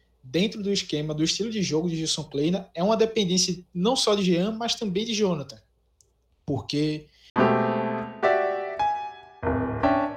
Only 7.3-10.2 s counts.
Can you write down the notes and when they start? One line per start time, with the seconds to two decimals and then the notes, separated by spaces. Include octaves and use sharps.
7.36 B2 G#3 A3 C4 G4
8.23 F#4 G4 D5 E5
8.79 G#5
9.43 D1 G#1
9.83 C#4 D4 E5 G5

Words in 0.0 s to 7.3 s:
dentro do esquema, do estilo de jogo de Gilson Kleina, é uma dependência não só de Jean, mas também de Jonathan. Porque